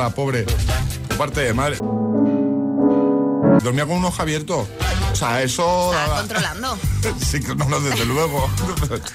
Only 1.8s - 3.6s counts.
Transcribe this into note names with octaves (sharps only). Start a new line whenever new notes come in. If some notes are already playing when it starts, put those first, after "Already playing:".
Already playing: A2 G#3 B3
C#3 G#3 D4
C#3 G#3 B3 D4
D3 F#3 A3 C#4 E4